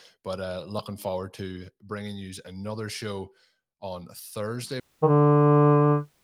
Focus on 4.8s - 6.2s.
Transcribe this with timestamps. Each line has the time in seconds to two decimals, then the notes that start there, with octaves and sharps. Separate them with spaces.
5.03 D#3
5.07 D3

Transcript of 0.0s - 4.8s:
But uh, looking forward to bringing you another show on Thursday.